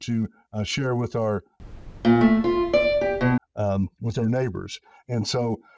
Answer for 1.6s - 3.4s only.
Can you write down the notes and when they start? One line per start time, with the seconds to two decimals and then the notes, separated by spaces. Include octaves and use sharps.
2.05 A#2
2.21 A3
2.44 F4
2.73 D5
3.01 G4
3.21 B2